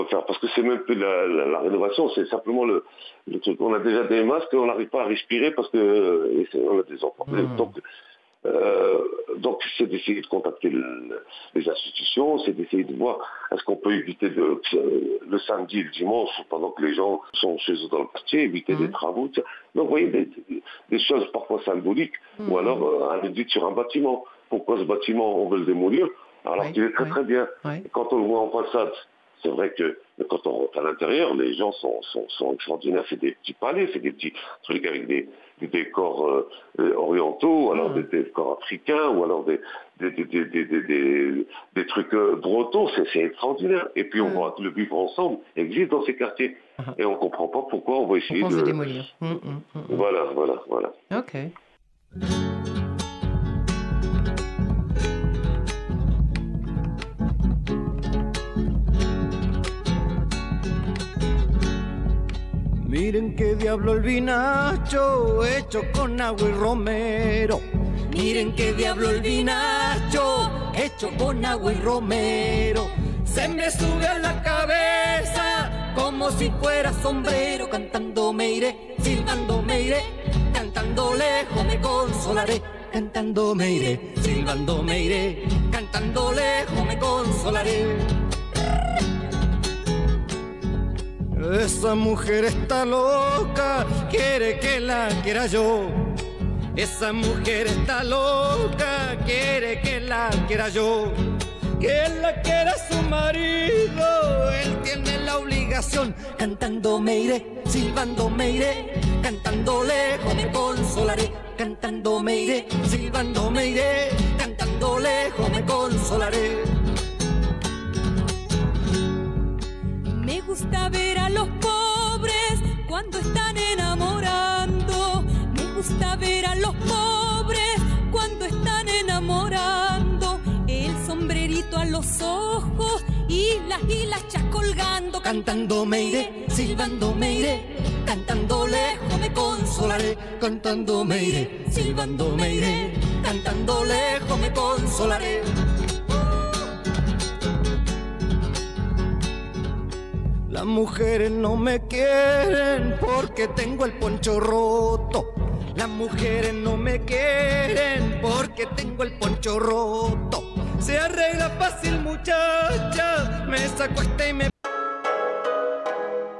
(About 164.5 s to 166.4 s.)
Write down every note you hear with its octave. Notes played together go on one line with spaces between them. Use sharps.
C#3 A4 C#5
E3 G#3 B3 A4 C#5
C#3 B4 D#5
E3 G#3 B3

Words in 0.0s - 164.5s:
faire? Parce que c'est même plus la, la- la rénovation, c'est simplement le, le truc. On a déjà des masques, on n'arrive pas à respirer parce que on a des enfants. Mm. Donc, euh, donc c'est d'essayer de contacter le- les institutions, c'est d'essayer de voir est-ce qu'on peut éviter de, le samedi et le dimanche, pendant que les gens sont chez eux dans le quartier, éviter des travaux. tout ça. Donc vous voyez, des, des choses parfois symboliques, ou alors euh, un sur un bâtiment. Pourquoi ce bâtiment, on veut le démolir alors Oui, qu'il est très oui. très bien. Quand on le voit en façade, c'est vrai que quand on rentre à l'intérieur, les gens sont, sont, extraordinaires. C'est des petits palais, c'est des petits trucs avec des, décors euh, euh, orientaux, ou alors mmh. des, décors africains, ou alors des, des, trucs euh, bretons. C'est extraordinaire. Et puis on mmh. voit que le vivre ensemble existe dans ces quartiers. Mmh. Et on ne comprend pas pourquoi on va essayer on de... démolir. Voilà, voilà, voilà. Ok. Miren qué diablo el vinacho hecho con agua y romero. Miren qué diablo el vinacho hecho con agua y romero. Se me sube a la cabeza como si fuera sombrero. Cantando me iré, silbando me iré, cantando lejos me consolaré. Cantando me iré, silbando me iré, cantando lejos me consolaré. Esa mujer está loca, quiere que la quiera yo. Esa mujer está loca, quiere que la quiera yo. Que la quiera su marido, él tiene la obligación. Cantando me iré, silbando me iré, cantando lejos me consolaré. Cantando me iré, silbando me iré, cantando lejos me consolaré. Me gusta ver a los pobres cuando están enamorando. Me gusta ver a los pobres cuando están enamorando. El sombrerito a los ojos y las hilachas colgando. Cantando me iré, silbando me iré, cantando lejos me consolaré. Cantando me iré, silbando me iré, cantando lejos me consolaré. Las mujeres no me quieren porque tengo el poncho roto. Las mujeres no me quieren porque tengo el poncho roto. Se arregla fácil muchacha, me saco este y me